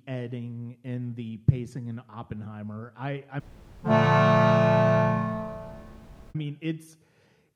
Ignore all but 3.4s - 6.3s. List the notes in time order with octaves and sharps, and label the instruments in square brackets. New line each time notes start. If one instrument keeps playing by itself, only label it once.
[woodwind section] A#2 D3 F3 A3